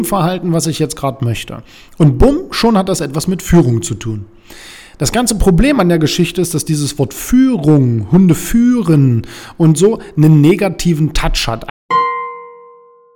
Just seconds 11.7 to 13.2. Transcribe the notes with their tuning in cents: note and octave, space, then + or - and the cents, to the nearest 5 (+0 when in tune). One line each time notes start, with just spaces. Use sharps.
A#4 +40 C6 -5